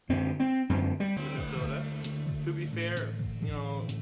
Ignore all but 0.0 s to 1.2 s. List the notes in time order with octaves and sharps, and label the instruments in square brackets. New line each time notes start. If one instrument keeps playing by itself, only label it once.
[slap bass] F#2 D3 C4
C4
F#2 D3 C4
G3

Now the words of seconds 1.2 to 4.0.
Minnesota. To be fair, you know